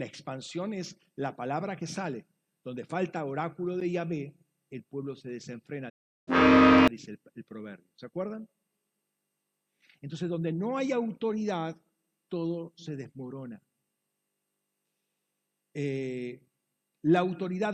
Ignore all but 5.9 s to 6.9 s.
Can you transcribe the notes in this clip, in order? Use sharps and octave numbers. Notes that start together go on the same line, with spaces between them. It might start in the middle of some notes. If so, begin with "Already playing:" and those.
F2 D#3 G3 A#3 C4 D#4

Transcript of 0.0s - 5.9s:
expansión es la palabra que sale. Donde falta oráculo de Yahvé, el pueblo se desenfrena,